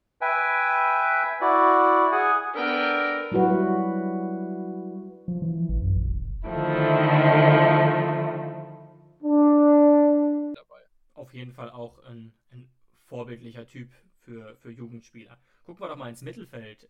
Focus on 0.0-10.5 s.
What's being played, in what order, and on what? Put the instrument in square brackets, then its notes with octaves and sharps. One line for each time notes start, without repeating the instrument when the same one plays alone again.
[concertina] B4 E5 G5 G#5
E4 F#4 D5
G#4 F#5 G#5
[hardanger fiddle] B3 G5 [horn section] D4 A4 A#4
[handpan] F#3 G3 E4 F#4 B4
[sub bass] F3
E3
A1
F#2
A#1
E1
[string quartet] D3 D#3 F3 A3 E4
[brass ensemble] D4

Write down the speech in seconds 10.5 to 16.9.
dabei. Auf jeden Fall auch ein, ein vorbildlicher Typ für, für Jugendspieler. Gucken wir doch mal ins Mittelfeld.